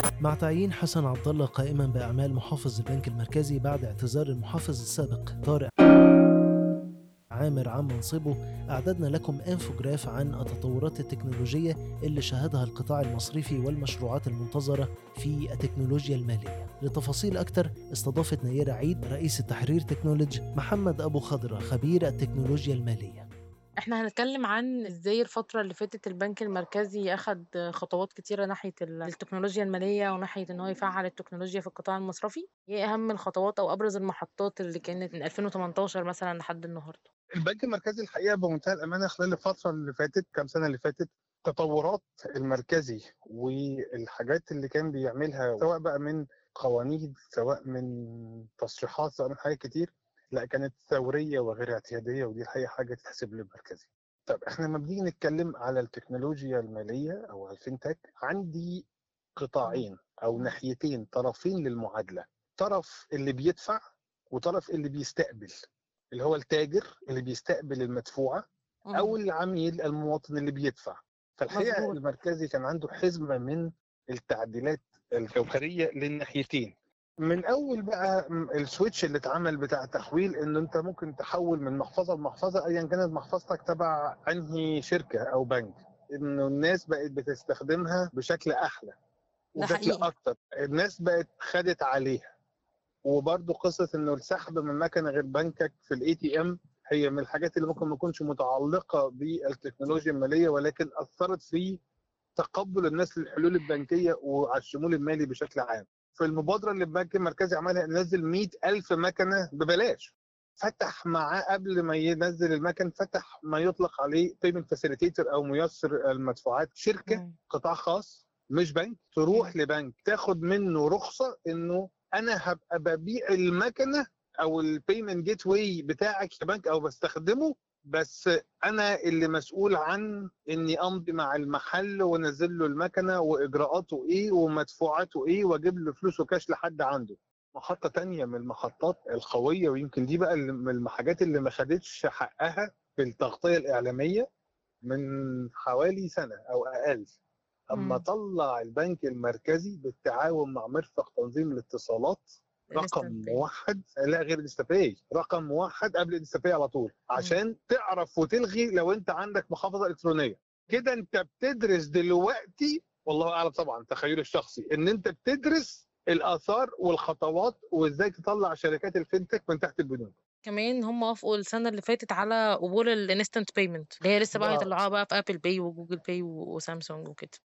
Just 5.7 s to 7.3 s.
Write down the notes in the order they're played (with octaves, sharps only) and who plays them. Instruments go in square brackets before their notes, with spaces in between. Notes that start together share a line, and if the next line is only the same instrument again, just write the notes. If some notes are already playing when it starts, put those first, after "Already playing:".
[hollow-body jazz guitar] F3 C#4 D#4 G4